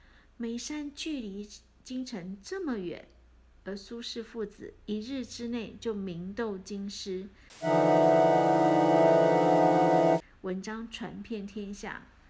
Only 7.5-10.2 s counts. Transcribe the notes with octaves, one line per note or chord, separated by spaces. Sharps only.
D3 E3 F3 D#4 E5 F#5